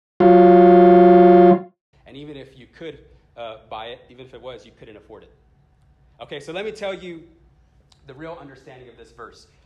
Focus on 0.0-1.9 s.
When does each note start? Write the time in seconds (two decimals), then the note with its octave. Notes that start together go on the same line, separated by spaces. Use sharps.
0.20 F#3 F4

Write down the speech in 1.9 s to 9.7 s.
And even if you could uh, buy it, even if it was, you couldn't afford it. Okay, so let me tell you the real understanding of this verse.